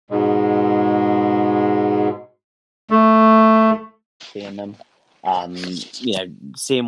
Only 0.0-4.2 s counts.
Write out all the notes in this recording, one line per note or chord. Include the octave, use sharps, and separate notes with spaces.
G#2 B2 G#3
A3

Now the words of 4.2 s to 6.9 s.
seeing them. Um, you know, seeing